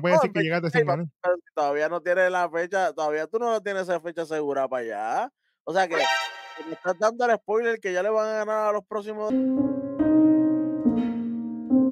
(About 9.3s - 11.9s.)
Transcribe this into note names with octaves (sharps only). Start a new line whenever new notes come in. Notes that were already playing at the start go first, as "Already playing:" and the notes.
Already playing: C4
C#4
D#4
A#3
C4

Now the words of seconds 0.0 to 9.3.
puede No, decir que llegaste sin ganar. Todavía no tiene la fecha, todavía tú no tienes esa fecha segura para allá. O sea que me estás dando el spoiler que ya le van a ganar a los próximos